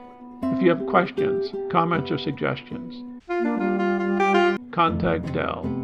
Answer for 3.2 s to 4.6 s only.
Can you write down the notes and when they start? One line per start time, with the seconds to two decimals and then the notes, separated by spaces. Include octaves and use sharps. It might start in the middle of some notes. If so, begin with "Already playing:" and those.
3.29 F4
3.40 A#3 D4
3.59 G3 F4
3.79 F4
3.99 F4
4.20 G4
4.34 F4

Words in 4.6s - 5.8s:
contact Del